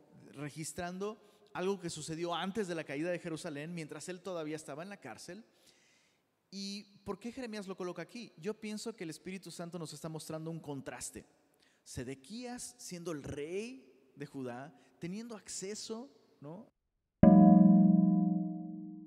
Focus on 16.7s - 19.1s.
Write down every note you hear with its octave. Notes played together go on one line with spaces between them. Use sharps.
F3 G3 A3 D#4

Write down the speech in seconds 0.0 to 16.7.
registrando algo que sucedió antes de la caída de Jerusalén, mientras él todavía estaba en la cárcel. ¿Y por qué Jeremías lo coloca aquí? Yo pienso que el Espíritu Santo nos está mostrando un contraste. Sedequías siendo el rey de Judá, teniendo acceso ¿no?